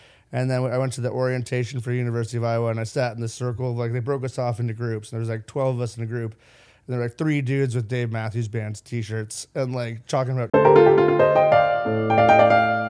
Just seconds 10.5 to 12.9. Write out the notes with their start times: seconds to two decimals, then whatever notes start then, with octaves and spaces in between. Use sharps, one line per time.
10.54 D3 A3 A4 C5
10.65 G4 A#4
10.76 F4 A4
10.86 G4
10.98 F4
11.08 F4
11.19 C5 D#5
11.35 D#5 G5
11.52 D5 F5
11.85 A2 A3
12.10 G5
12.18 D5 F5
12.28 D#5 G5
12.39 D5 F5
12.50 D5 F5